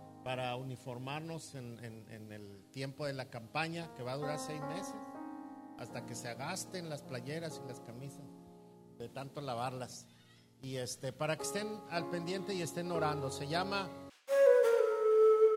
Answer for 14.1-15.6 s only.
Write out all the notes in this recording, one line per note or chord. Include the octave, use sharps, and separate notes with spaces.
C#5
B4
A#4
A4